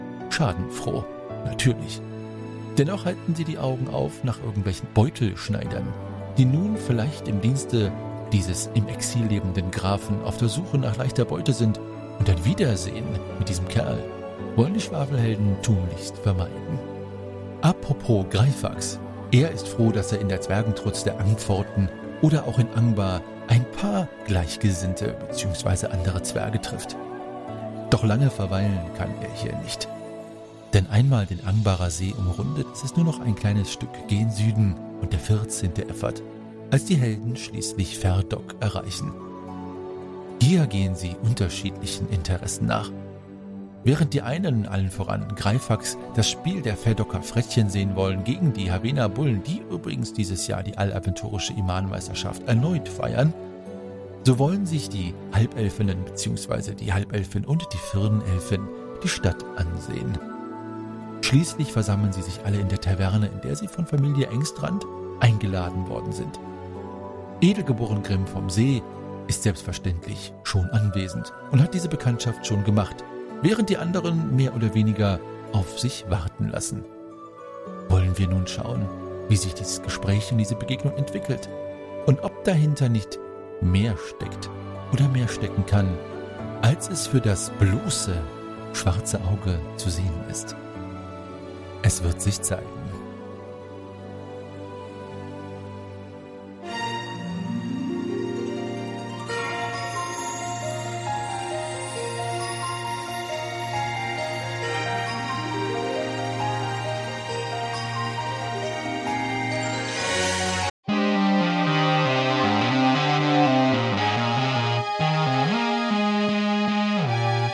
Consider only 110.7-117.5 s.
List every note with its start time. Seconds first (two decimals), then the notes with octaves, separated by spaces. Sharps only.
110.89 G#3 D4 G4 C5 D#5
111.15 G3
111.41 F3
111.67 D#3
112.05 C3
112.44 G#2
112.61 A#2
112.69 C3
112.95 D3
113.20 D3
113.46 C3
113.72 A#2
113.92 G2
113.97 G#2 G#4 D#5 G#5
114.17 A#2
114.36 C3
114.56 A#2
115.00 D#3
115.26 C3
115.51 A#3
115.90 G#3
116.29 G#3
116.68 G#3
117.06 A#2 G4 D5 G#5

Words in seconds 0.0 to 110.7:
schadenfroh, natürlich. Dennoch halten sie die Augen auf nach irgendwelchen Beutelschneidern, die nun vielleicht im Dienste dieses im Exil lebenden Grafen auf der Suche nach leichter Beute sind und ein Wiedersehen mit diesem Kerl wollen die Schwafelhelden tunlichst vermeiden. Apropos Greifax. Er ist froh, dass er in der Zwergentrutz der Angpforten oder auch in Angbar ein paar Gleichgesinnte bzw. andere Zwerge trifft. Doch lange verweilen kann er hier nicht. Denn einmal den Angbarer See umrundet, ist es nur noch ein kleines Stück gen Süden und der 14. Effert, als die Helden schließlich Ferdok erreichen. Hier gehen sie unterschiedlichen Interessen nach. Während die einen, allen voran Greifax, das Spiel der Fedocker Frettchen sehen wollen gegen die Havena Bullen, die übrigens dieses Jahr die allaventurische Imanmeisterschaft erneut feiern, so wollen sich die Halbelfinnen bzw. die Halbelfin und die Firnelfin die Stadt ansehen. Schließlich versammeln sie sich alle in der Taverne, in der sie von Familie Engstrand eingeladen worden sind. Edelgeboren Grimm vom See ist selbstverständlich schon anwesend und hat diese Bekanntschaft schon gemacht, während die anderen mehr oder weniger auf sich warten lassen. Wollen wir nun schauen, wie sich dieses Gespräch und diese Begegnung entwickelt und ob dahinter nicht mehr steckt oder mehr stecken kann, als es für das bloße schwarze Auge zu sehen ist. Es wird sich zeigen.